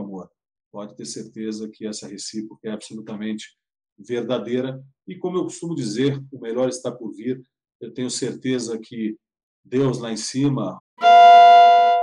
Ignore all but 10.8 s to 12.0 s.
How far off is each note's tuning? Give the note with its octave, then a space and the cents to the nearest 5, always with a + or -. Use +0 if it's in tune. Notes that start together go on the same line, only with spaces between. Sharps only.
B4 +0 F5 +0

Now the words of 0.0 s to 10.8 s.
amor. Pode ter certeza que essa recíproca é absolutamente verdadeira. E como eu costumo dizer, o melhor está por vir. Eu tenho certeza que Deus lá em cima,